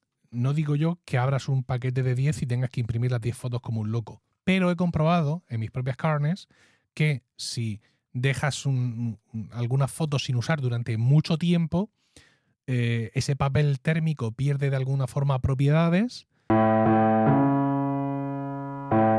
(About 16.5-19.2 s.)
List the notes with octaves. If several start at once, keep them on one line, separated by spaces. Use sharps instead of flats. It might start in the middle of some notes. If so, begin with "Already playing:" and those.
Already playing: A2
A2
C#3
A2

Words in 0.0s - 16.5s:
no digo yo que abras un paquete de 10 y tengas que imprimir las 10 fotos como un loco, pero he comprobado en mis propias carnes que si dejas algunas fotos sin usar durante mucho tiempo, eh, ese papel térmico pierde de alguna forma propiedades